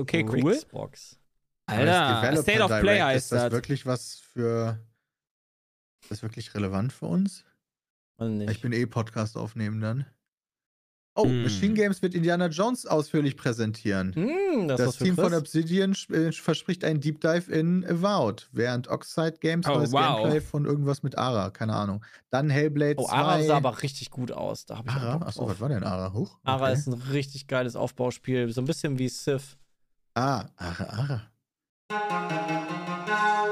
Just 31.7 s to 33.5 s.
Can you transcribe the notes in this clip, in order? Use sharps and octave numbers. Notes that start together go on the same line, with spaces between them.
G#3
F3
D#3
D#3
F3
F3
G#3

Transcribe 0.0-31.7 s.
Okay, cool. Xbox. Alter, Developer State of Direct, Play Ist heißt das das. wirklich was für. Ist das wirklich relevant für uns? Ich bin eh Podcast aufnehmen dann. Oh, Hm. Machine Games wird Indiana Jones ausführlich präsentieren. Hm, das, Das, ist Team von. Obsidian äh, verspricht einen Deep Dive in Avowed, während Oxide Games Oh, neues wow. Gameplay von irgendwas mit Ara, keine Ahnung. Dann Hellblade Oh, 2. Ara sah aber richtig gut aus. Da ich Ara? Achso, was war denn Ara? Huch. Ara okay. ist ein richtig geiles Aufbauspiel. So ein bisschen wie Sith. Ah, Ara, Ara.